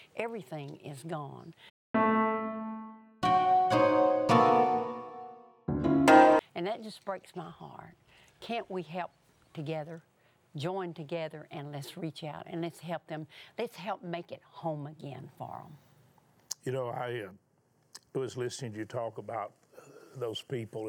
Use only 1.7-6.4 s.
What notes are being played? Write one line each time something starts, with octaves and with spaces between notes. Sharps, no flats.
A3
F#4 G5
D#4 C5 C#5 F#5
A#3 B3 F#4 A4
D2
C#4 E4 F4
D#3 C5 A#5 B5